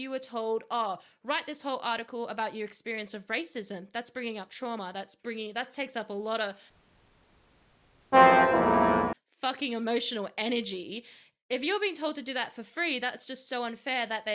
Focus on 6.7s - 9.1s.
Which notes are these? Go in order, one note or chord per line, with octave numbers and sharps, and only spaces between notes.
A1 F#2 F3 C4
B1 F2 G#2 A#3 E4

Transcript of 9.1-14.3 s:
fucking emotional energy. If you're being told to do that for free, that's just so unfair that they're